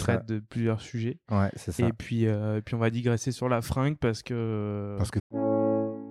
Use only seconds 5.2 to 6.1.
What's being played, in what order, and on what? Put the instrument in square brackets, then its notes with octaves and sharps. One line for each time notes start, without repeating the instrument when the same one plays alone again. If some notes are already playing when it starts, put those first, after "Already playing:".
[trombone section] A2 C#4